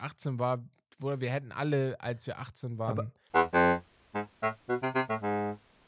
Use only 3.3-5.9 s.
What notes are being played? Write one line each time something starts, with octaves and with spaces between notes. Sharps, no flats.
E2
F2
G#2
A2
B2
C3
C3
A2
G#2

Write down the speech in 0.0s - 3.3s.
18 war, Bruder, wir hätten alle, als wir 18 waren, Aber-